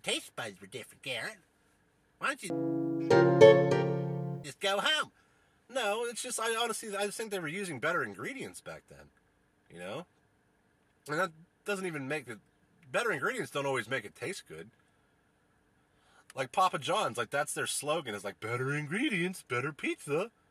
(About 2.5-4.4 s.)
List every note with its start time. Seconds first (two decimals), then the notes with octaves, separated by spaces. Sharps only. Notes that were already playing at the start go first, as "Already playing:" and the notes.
Already playing: C#3 E3
3.10 C#3 F3 G4 A#4
3.41 A4 C#5
3.71 G4 A#4